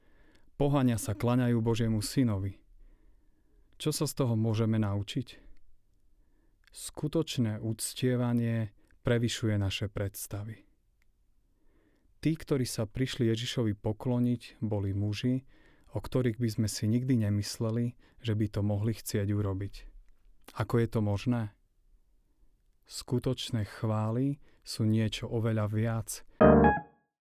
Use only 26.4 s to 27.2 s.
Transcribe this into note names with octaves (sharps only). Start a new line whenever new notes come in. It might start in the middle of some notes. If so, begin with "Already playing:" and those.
D2 D3 G3 A#3 D#5
G#5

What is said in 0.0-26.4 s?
Pohania sa klaňajú Božiemu synovi. Čo sa z toho môžeme naučiť? Skutočné úctievanie prevyšuje naše predstavy. Tí, ktorí sa prišli Ježišovi pokloniť, boli muži, o ktorých by sme si nikdy nemysleli, že by to mohli chcieť urobiť. Ako je to možné? Skutočné chvály sú niečo oveľa viac